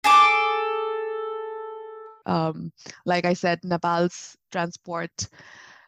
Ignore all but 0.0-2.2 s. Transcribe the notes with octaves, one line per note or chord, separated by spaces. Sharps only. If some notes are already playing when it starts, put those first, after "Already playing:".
G#4 A4 D6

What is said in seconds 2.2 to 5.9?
Um, like I said, Nepal's transport